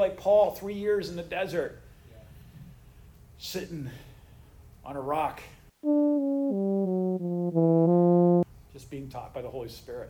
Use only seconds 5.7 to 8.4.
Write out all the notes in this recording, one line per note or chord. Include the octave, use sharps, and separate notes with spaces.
D4
C#4
G3
F#3
F3
E3
F3